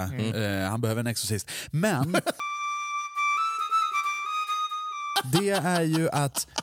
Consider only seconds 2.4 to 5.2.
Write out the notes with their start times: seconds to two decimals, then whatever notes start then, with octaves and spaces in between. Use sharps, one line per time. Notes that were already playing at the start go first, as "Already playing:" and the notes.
Already playing: D6
3.16 D6
3.37 E6
3.60 D#6
3.71 E6
3.82 D#6
3.93 D6
4.04 D6
4.26 D#6
4.48 D#6
4.70 D#6
4.92 D6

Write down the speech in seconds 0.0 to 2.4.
Eh, han behöver en exorcist. Men